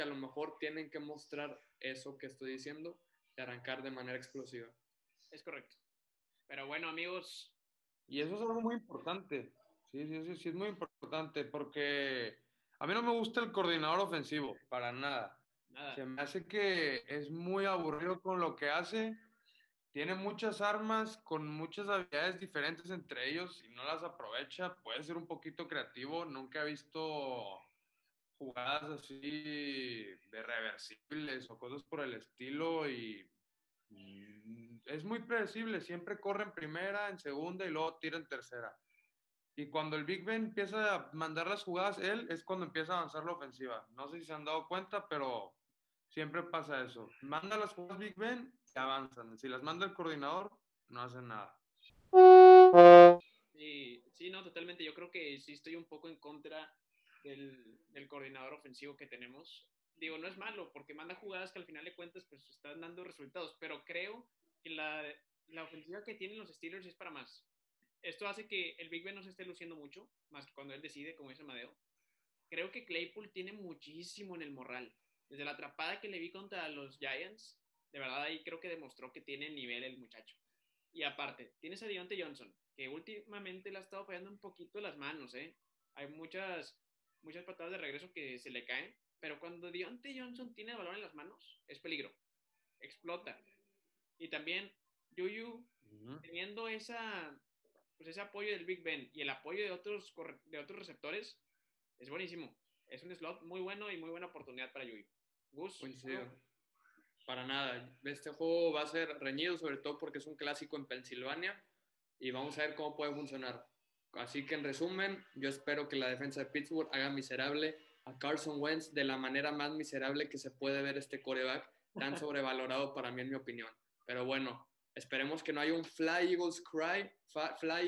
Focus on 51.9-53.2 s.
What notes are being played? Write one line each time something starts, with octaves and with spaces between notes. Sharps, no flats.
F#4
F3